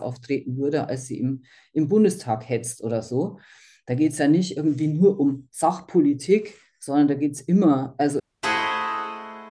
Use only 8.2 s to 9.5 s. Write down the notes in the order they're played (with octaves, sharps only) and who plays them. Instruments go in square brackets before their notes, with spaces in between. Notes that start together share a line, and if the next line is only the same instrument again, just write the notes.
[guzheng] A3 E4 G#4 C5 D#5 F#5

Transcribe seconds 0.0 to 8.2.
auftreten würde, als sie im, im Bundestag hetzt oder so. Da geht es ja nicht irgendwie nur um Sachpolitik, sondern da geht es immer, also